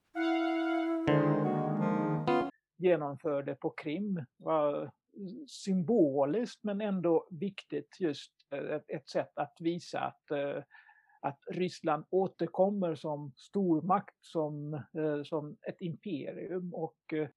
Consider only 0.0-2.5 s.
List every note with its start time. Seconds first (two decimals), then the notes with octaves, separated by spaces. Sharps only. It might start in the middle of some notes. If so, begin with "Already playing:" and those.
0.15 E4 F5 F#5
1.08 D3 D#3 G#3 C5
1.44 A#3 F#4
1.79 F3
2.28 B3 C#4 F4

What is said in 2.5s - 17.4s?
genomförde på Krim. var eh, symboliskt men ändå viktigt just eh, ett, ett sätt att visa att att Ryssland återkommer som stormakt, som, som ett imperium och